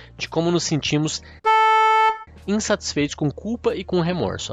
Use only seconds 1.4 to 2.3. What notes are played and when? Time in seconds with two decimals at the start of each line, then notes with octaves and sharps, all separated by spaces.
1.45 A4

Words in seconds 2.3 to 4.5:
insatisfeitos com culpa e com remorso.